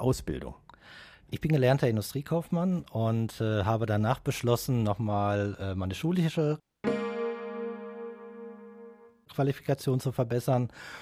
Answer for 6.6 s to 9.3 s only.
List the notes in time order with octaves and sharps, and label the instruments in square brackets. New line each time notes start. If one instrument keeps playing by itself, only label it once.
[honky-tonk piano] G#3 A#3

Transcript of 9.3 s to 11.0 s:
Qualifikation zu verbessern.